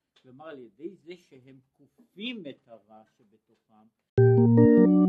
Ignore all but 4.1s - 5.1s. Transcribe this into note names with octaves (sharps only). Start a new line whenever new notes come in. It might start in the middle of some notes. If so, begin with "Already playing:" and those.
A#2 G4
A#3
D4 A#4
F#3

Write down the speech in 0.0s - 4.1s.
כלומר על ידי זה שהם כופים את הרע שבתוכם,